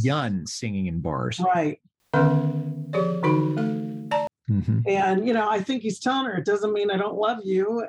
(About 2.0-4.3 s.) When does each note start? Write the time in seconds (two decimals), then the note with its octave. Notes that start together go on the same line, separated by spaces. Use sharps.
2.14 D3 D#3 B3 C#4 B4 E5
2.93 F3 G4 G#4 C#5 D5
3.23 D3 E3 D#4 F#4 B5
3.57 A3 A4 F5
4.11 D5 A5 A#5